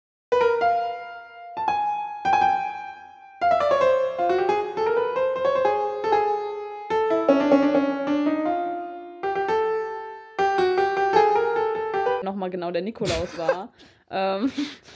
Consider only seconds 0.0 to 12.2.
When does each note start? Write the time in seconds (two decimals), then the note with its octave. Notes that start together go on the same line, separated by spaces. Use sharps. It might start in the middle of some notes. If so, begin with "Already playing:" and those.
0.32 B4
0.41 A#4
0.61 F5
1.57 A5
1.68 G#5
2.25 G5
2.33 G#5
2.41 G5
3.41 F5
3.51 E5
3.60 D5
3.71 C#5
3.81 C5
4.19 F4
4.29 F#4
4.38 G4
4.49 G#4
4.77 A4
4.86 A#4
4.97 B4
5.16 C5
5.36 C5
5.45 C#5
5.55 C5
5.65 G#4
6.04 A4
6.12 G#4
6.90 A4
7.10 E4
7.29 C#4
7.40 D4
7.51 C#4
7.62 D4
7.75 C#4
8.07 D4
8.26 D#4
8.45 F4
9.23 G4
9.35 G4
9.48 A4
10.39 G4
10.58 F#4
10.78 G4
10.97 G4
11.13 A4
11.16 G#4
11.35 A#4
11.56 A4
11.75 A4
11.94 G4
12.06 B4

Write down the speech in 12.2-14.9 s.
nochmal genau der Nikolaus war. ähm,